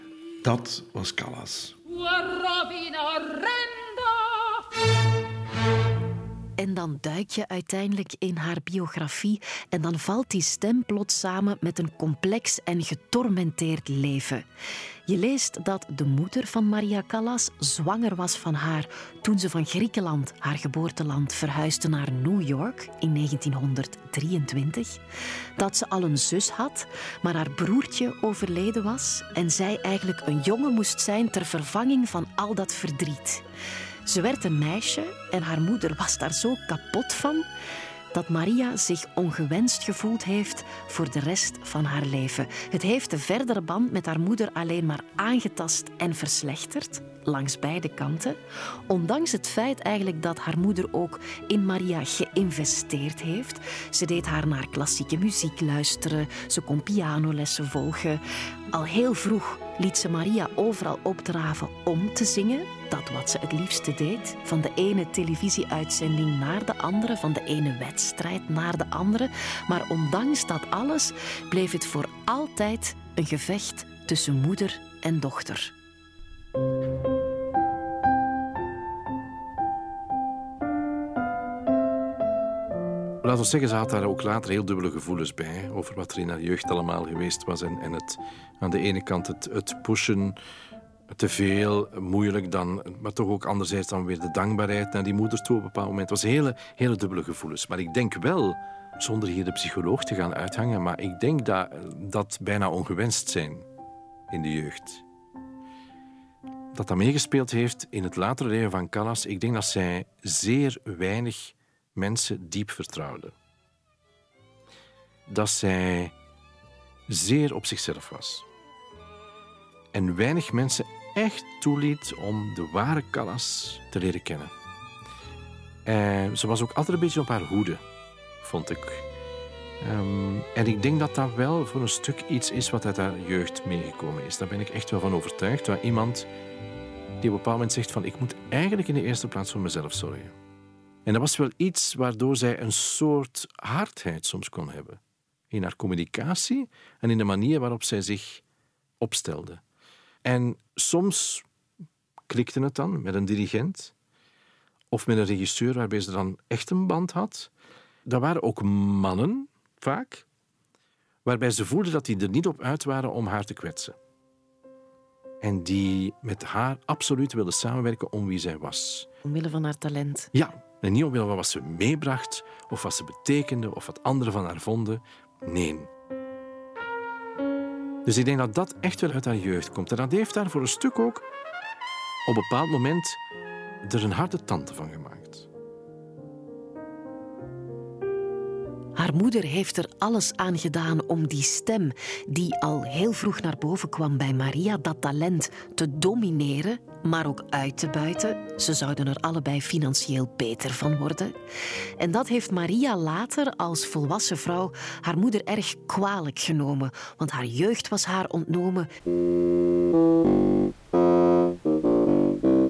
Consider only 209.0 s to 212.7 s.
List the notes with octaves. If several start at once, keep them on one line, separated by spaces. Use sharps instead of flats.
F2
E3
G1
F2
D#2
A#1
G1
C2